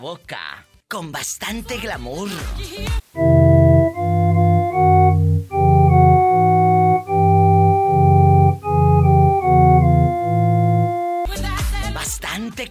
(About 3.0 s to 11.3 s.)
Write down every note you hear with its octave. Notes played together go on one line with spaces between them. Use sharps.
F2 C3 D#3 E4 E5
G2 E3 F4 F5
F4 F5
F#2 D#3 F#4 F#5
F2 C#3 E3 G4 G5
F#4 F#5
G#2 E3
G2 E3 G4 G5
F#2 C#3 E3
F2 C#3 E3 G#4 G#5
G4 G5
E2 C#3 E3 F#4 F#5
F4 F5
A2 E3